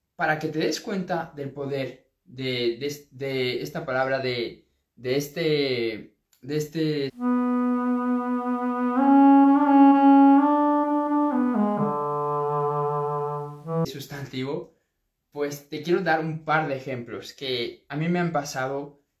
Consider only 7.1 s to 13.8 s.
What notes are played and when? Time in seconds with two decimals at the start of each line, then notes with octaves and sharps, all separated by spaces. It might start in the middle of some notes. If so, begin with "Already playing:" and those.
7.15 B3
8.99 C#4
9.46 C#4
9.56 D4
9.65 C#4
9.93 C#4
10.38 D4
10.85 D4
11.09 D4
11.32 B3
11.55 G#3
11.79 D3
13.64 E3